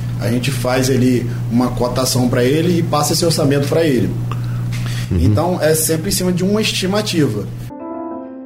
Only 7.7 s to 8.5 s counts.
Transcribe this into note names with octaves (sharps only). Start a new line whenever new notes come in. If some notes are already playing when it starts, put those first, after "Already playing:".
Already playing: A3 C4 D4
E4
F4
E4
C4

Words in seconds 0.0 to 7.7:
a gente faz ele uma cotação para ele e passa esse orçamento para ele. Uhum. Então é sempre em cima de uma estimativa.